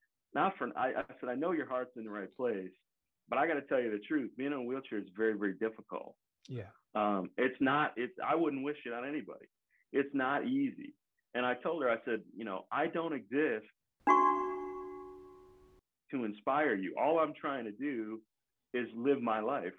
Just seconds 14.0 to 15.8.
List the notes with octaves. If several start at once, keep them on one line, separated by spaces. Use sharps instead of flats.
D4 F#4 C#6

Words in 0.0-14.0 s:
now for I, I said, I know your heart's in the right place, but I got to tell you the truth. Being in a wheelchair is very, very difficult. Yeah. Um, it's not. It's. I wouldn't wish it on anybody. It's not easy. And I told her, I said, you know, I don't exist